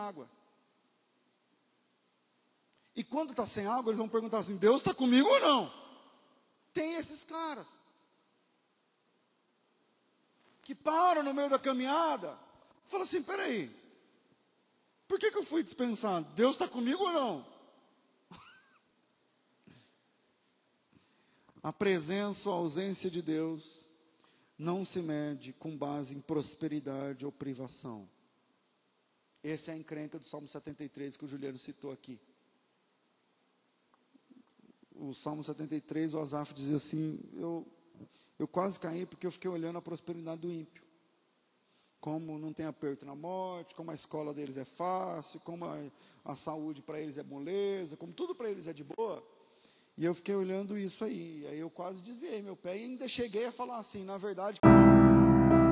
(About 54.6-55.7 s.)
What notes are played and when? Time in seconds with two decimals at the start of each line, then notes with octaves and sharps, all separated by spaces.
54.63 C#2 C3 E3 G3 E4
55.51 E4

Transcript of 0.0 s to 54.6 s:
água. E quando está sem água, eles vão perguntar assim: Deus está comigo ou não? Tem esses caras que param no meio da caminhada, falam assim: peraí, por que, que eu fui dispensado? Deus está comigo ou não? A presença ou a ausência de Deus não se mede com base em prosperidade ou privação. Essa é a encrenca do Salmo 73 que o Juliano citou aqui o Salmo 73, o Asaf dizia assim: eu, eu quase caí porque eu fiquei olhando a prosperidade do ímpio. Como não tem aperto na morte, como a escola deles é fácil, como a, a saúde para eles é moleza, como tudo para eles é de boa. E eu fiquei olhando isso aí. Aí eu quase desviei meu pé e ainda cheguei a falar assim: na verdade,